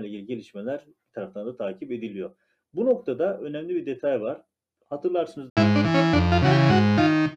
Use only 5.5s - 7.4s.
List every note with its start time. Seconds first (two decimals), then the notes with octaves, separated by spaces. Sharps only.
5.57 G#2 E4
5.76 D4
5.85 E3
5.94 C#4
6.13 F2 D4
6.32 F4
6.42 C#3 E3 F#4
6.51 G4
6.69 G#2 F#4
6.97 D#3 F4